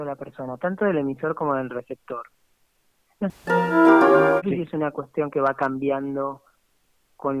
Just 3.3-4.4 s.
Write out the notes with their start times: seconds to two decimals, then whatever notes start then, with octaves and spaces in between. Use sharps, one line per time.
3.47 F3 A#4 A5
3.66 E4
3.85 G4 A#4 F5
4.01 C#4 F4 G4 C#5
4.13 D#3